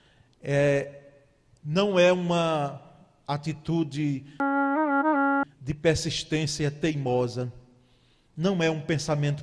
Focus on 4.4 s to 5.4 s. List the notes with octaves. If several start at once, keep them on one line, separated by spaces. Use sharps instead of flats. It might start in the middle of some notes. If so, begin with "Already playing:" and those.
Already playing: C#4
D#4
C#4
D#4
C#4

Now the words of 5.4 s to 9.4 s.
de persistência teimosa, não é um pensamento